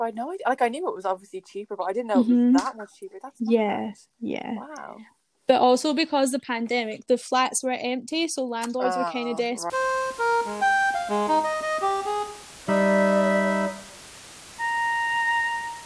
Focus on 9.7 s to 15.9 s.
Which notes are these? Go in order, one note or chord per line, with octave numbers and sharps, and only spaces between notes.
C5
A#4
G#3
G5
F5
G#3
D#4
D#5
D#5
G4
G#4
G3 D#4 D5 E5 B5
A#5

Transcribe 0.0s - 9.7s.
I idea. Like I knew it was obviously cheaper, but I didn't know it Mhm. was that much cheaper. That's Yeah. yeah. Wow. but also because the pandemic, the flats were empty, so landlords were kind of desperate,